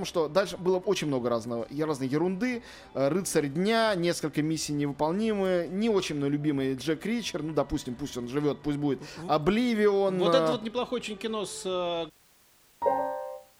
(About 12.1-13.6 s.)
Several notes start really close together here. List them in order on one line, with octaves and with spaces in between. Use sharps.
A#5 C5 G5 A5 D5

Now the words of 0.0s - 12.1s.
что дальше было очень много разного, разной ерунды. Э, Рыцарь дня, несколько миссий невыполнимые, не очень мной любимый Джек Ричер, ну, допустим, пусть он живет, пусть будет. Обливион. Вот э, это вот неплохое очень кино, с, э,